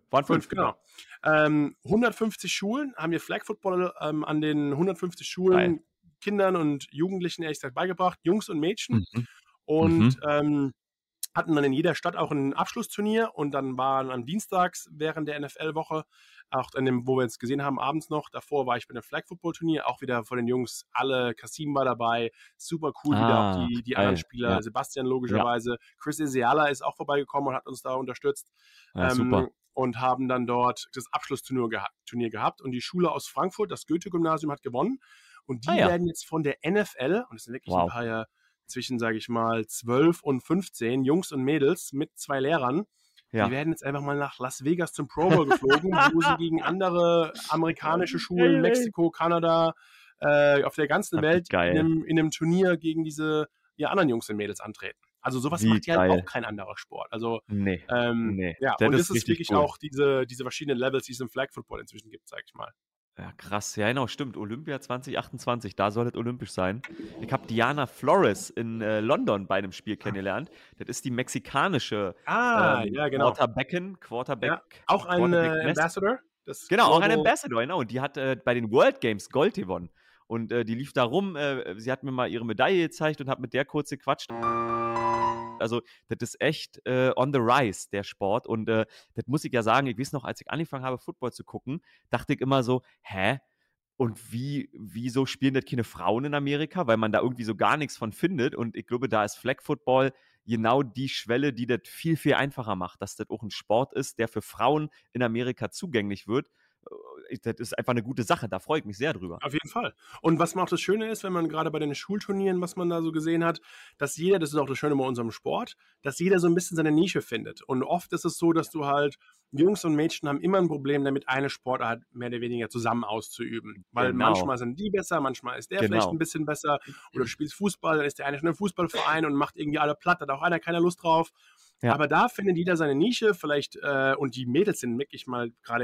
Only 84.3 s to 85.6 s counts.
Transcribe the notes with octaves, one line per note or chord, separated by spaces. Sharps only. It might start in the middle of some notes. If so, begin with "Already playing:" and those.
Already playing: A#2
D6
D6
B5
B5
A#5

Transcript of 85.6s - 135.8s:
Also, das ist echt äh, on the rise, der Sport. Und das muss ich ja sagen, ich weiß noch, als ich angefangen habe, Football zu gucken, dachte ich immer so, hä? Und wie, wieso spielen das keine Frauen in Amerika? Weil man da irgendwie so gar nichts von findet. Und ich glaube, da ist Flag Football genau die Schwelle, die das viel, viel einfacher macht, dass das auch ein Sport ist, der für Frauen in Amerika zugänglich wird. Äh, das ist einfach eine gute Sache. Da freue ich mich sehr drüber. Auf jeden Fall. Und was auch das Schöne ist, wenn man gerade bei den Schulturnieren, was man da so gesehen hat, dass jeder, das ist auch das Schöne bei unserem Sport, dass jeder so ein bisschen seine Nische findet. Und oft ist es so, dass du halt Jungs und Mädchen haben immer ein Problem damit, eine Sportart mehr oder weniger zusammen auszuüben. Weil genau. manchmal sind die besser, manchmal ist der genau. vielleicht ein bisschen besser. Oder du spielst Fußball, dann ist der eine schon im Fußballverein und macht irgendwie alle platt, hat auch einer keine Lust drauf. Ja. Aber da findet jeder seine Nische, vielleicht, äh, und die Mädels sind wirklich mal, gerade